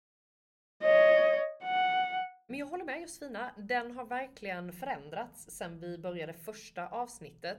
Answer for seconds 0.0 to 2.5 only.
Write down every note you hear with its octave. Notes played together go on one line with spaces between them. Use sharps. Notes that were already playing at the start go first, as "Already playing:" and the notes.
C#5 D#5
F#5